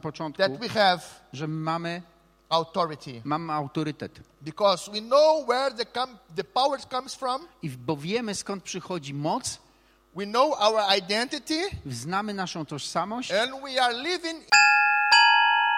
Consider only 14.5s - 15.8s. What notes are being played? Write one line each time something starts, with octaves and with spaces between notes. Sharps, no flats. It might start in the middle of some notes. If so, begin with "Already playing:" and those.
G#5 F6 G#6 A6 D#7 E7
A5 A#5 G#6 D#7 F#7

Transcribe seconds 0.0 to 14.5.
początku, that we have że mamy, authority mamy autorytet. because we know where the, com- the power comes from. I bo wiemy skąd przychodzi moc, We know our identity znamy naszą tożsamość and we are living